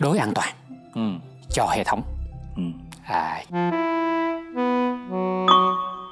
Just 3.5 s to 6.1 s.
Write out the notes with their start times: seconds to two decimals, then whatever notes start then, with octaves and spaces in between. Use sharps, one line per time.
3.52 F3
3.71 E4
4.54 B3
5.06 F#3
5.48 C#6 D#6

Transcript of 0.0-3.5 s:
đối an toàn ừ. cho hệ thống ừ. à,